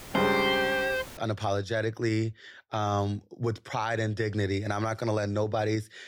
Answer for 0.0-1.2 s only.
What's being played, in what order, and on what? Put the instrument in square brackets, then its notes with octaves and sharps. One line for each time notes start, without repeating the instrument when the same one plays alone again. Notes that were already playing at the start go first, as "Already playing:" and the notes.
[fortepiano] C#2 G2 C#3 [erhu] G4 [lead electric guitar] C5